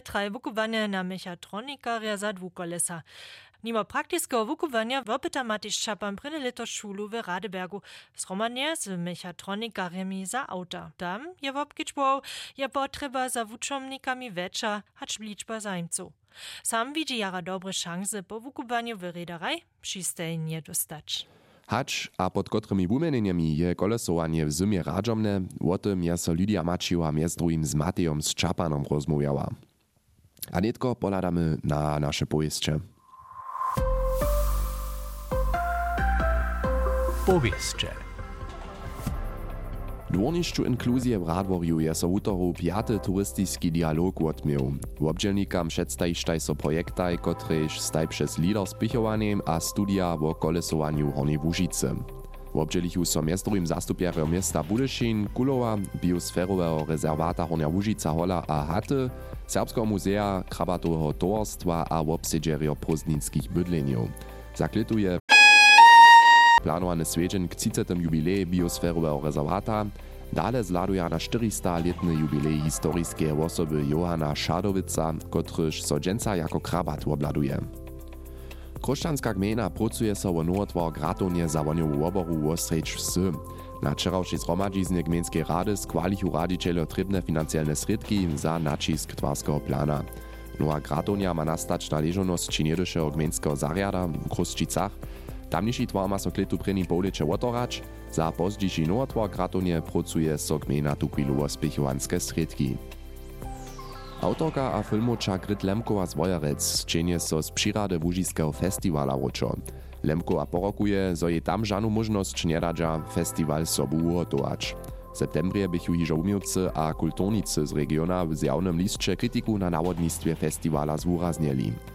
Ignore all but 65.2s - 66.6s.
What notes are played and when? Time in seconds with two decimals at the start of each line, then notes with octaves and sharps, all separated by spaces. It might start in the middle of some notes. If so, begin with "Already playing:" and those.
65.30 G#5
65.78 A#5
66.26 A#5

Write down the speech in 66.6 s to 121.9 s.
planowany swiedzień k 30. jubilei biosferowego rezerwata, Dale zladuje na 400-letny jubilej historiskiej osoby Johana Szadowica, kotryż so dżęca jako krabat obladuje. Kruszczanska gmina pracuje so o nowotwar gratonie zawodniowu oboru Ostrecz wsy. Na wczorajszej zgromadźizny gminskiej rady skwalichu radicielo trybne finansjalne sredki za nacisk twarskiego plana. Nowa gratonia ma nastać na leżoność činjedyšeho gminskiego zariada w Tamniejszy twar ma so kletu preni poleče otorać, za pozdziejszy nowotwar gratonie pracuje so gmina tukwilowo spichowanske sredki. Autorka a filmoča Grit Lemkowa z Wojarec čenie so z přirady Łužiskiego festivala ročo. Lemkowa porokuje, zo je tam žanu možnosť nedadža festival sobu uhotować. W septembrie bychu hižo umiłcy a kulturnicy z regiona w zjawnym listcze kritiku na nawodnictwie festivala zwuraznili.